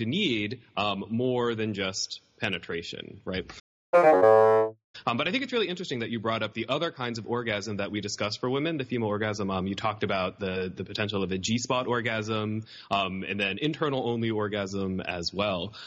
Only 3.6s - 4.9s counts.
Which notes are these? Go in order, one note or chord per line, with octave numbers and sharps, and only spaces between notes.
F3
D#3
F#2
A2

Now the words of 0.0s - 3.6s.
need um, more than just penetration, right?